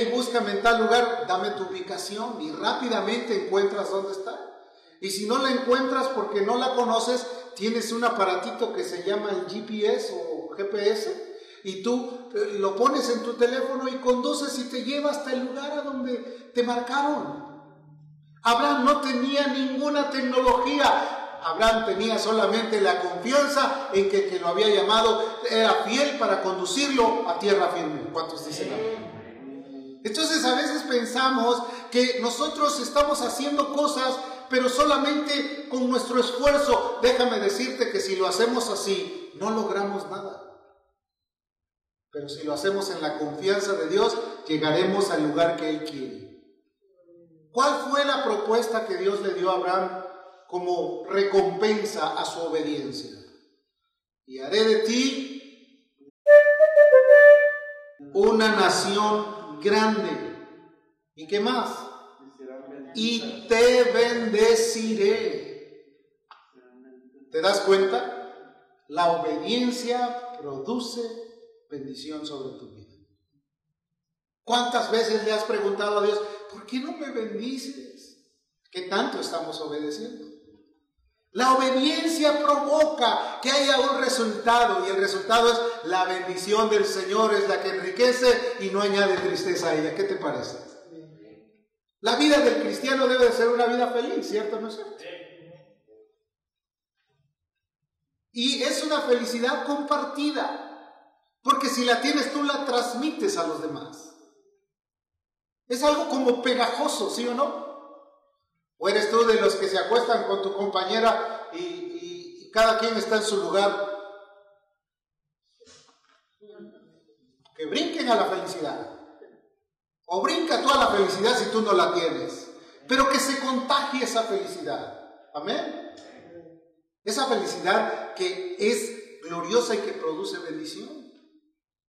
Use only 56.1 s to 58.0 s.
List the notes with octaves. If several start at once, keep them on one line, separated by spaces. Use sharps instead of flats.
D5
D#5
D5
C5
D5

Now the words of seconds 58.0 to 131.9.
una nación grande. ¿Y qué más? Y te bendeciré. ¿Te das cuenta? La obediencia produce bendición sobre tu vida. ¿Cuántas veces le has preguntado a Dios, ¿por qué no me bendices? ¿Qué tanto estamos obedeciendo? La obediencia provoca que haya un resultado y el resultado es la bendición del Señor, es la que enriquece y no añade tristeza a ella. ¿Qué te parece? La vida del cristiano debe ser una vida feliz, ¿cierto no es cierto? Y es una felicidad compartida, porque si la tienes tú la transmites a los demás. Es algo como pegajoso, ¿sí o no? ¿O eres tú de los que se acuestan con tu compañera y, cada quien está en su lugar? Que brinquen a la felicidad. O brinca toda la felicidad si tú no la tienes. Pero que se contagie esa felicidad. Amén. Esa felicidad que es gloriosa y que produce bendición.